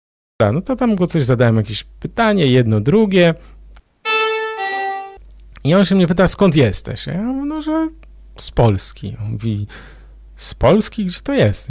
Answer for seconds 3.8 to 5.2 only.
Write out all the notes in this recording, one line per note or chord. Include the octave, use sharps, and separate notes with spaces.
A4
G4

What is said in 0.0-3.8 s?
no to tam go coś zadałem, jakieś pytanie, jedno, drugie